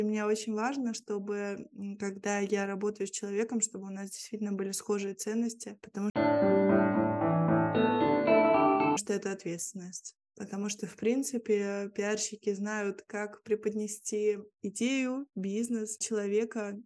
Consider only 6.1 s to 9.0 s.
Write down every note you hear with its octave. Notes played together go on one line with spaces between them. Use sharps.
A2 D4
G3
A2
A2
E3
A2
A3 B3
D3 D4
A3 E4
E4
D3 G4
D3 A4